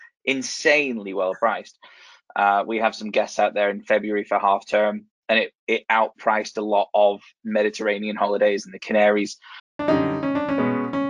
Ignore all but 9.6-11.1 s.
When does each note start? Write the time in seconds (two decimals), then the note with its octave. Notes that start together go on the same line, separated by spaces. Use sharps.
9.79 D4
9.88 F#2 D3 G3 D#4
10.23 C#4
10.35 D4
10.49 C#4
10.58 B2 G#3 B3
10.93 C#4